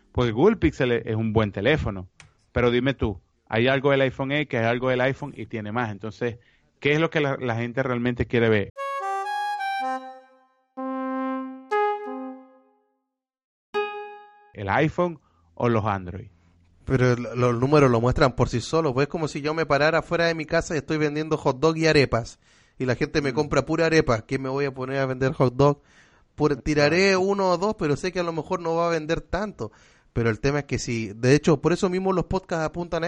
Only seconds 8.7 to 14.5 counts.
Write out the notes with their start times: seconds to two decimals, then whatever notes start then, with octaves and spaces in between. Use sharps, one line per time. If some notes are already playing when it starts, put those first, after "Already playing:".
8.78 C#5
9.01 G4
9.24 G#5
9.59 G5
9.81 C4
10.78 C4
11.72 G#4
12.07 C4
13.74 G#4